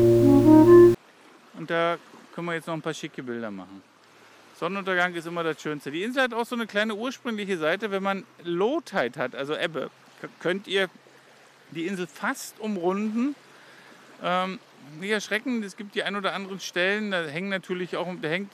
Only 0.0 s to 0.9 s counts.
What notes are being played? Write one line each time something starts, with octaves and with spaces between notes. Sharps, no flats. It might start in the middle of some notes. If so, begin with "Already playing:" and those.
Already playing: A#2
C#4
D#4
F4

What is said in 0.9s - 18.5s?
Und da können wir jetzt noch ein paar schicke Bilder machen. Sonnenuntergang ist immer das Schönste. Die Insel hat auch so eine kleine ursprüngliche Seite. Wenn man Low Tide hat, also Ebbe, könnt ihr die Insel fast umrunden. Ähm, nicht erschrecken, es gibt die ein oder anderen Stellen, da hängt natürlich auch, da hängt